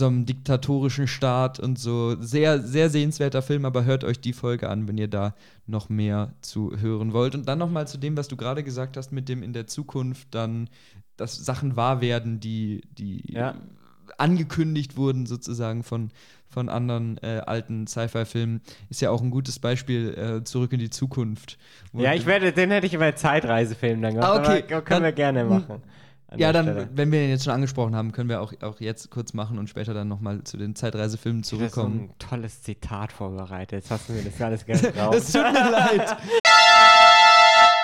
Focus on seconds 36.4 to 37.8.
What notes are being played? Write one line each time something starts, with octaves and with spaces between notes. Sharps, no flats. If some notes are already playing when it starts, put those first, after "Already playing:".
E5 F5 A5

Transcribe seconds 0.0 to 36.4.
so einem diktatorischen Staat und so. Sehr, sehr sehenswerter Film, aber hört euch die Folge an, wenn ihr da noch mehr zu hören wollt. Und dann nochmal zu dem, was du gerade gesagt hast, mit dem in der Zukunft dann, dass Sachen wahr werden, die, die Ja. angekündigt wurden, sozusagen von, von anderen äh, alten Sci-Fi-Filmen, ist ja auch ein gutes Beispiel äh, zurück in die Zukunft. Ja, ich werde, den hätte ich über Zeitreisefilm dann gemacht. Ah, okay. Aber können wir Dann- gerne machen. Ja, dann, Stelle. wenn wir den jetzt schon angesprochen haben, können wir auch, auch jetzt kurz machen und später dann nochmal zu den Zeitreisefilmen Ich habe zurückkommen. ein tolles Zitat vorbereitet. Jetzt hast du mir das alles ganz Es raus. tut mir leid.